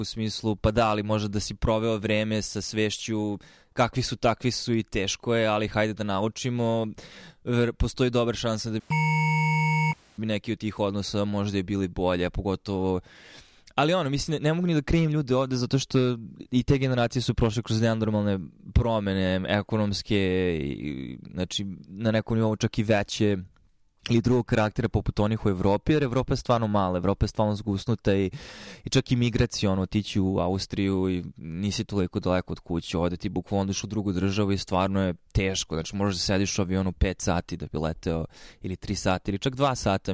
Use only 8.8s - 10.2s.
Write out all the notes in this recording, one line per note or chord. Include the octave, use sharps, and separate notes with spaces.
D#3 A#5 C#7